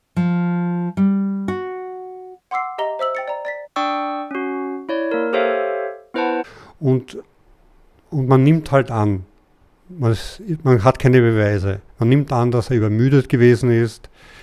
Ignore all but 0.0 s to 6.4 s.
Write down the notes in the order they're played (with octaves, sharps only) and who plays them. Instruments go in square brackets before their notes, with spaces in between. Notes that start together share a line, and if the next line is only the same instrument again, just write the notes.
[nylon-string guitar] F3
G3
F#4
[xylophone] F#5 C6 D6 E6 C7
G4 D#5 E5 A#5 G7
C5 E5 E6 F#7
G5 A6 C#7
D5 A#5
D5 A6 B6
[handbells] D4 D5 G5 C#6 D#6 E6
C#4 F#4
E4 C#5 D5
A#3 A#4
G4 A4 C5 C#5 E5 F5
B3 E4 B4 C5 F#5 A5